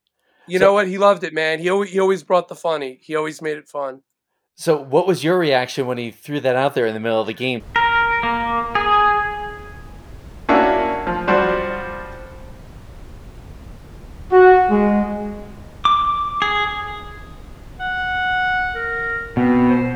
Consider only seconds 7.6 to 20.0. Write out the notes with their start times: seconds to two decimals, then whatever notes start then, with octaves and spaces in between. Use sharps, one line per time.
7.76 A#4
8.23 A#3
8.75 G#4
10.49 A#3 C#4 D4 E4 F#4
11.07 F3
11.27 F3 G3 F#4 C5 D5
14.32 F#4
14.70 G#3
15.85 D6
16.42 G#4
17.80 F#5
18.75 A#4
19.37 B2 C4
19.69 C5